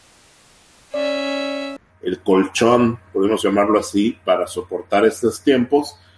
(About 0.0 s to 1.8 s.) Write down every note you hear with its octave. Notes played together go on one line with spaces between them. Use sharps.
C#4 D5 E5